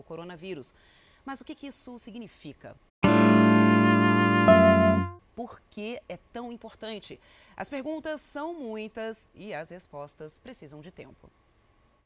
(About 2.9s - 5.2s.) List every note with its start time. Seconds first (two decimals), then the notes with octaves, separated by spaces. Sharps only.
3.04 A2 G3 A3 D4 F4
4.48 F#2 E5